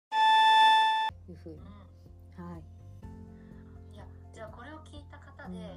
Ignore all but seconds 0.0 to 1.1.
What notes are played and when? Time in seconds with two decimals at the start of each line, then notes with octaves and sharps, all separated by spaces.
0.13 A5